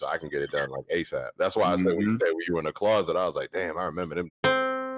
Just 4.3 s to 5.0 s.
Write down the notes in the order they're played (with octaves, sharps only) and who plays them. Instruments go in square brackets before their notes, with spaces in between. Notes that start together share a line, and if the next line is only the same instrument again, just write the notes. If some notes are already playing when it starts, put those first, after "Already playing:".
[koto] C4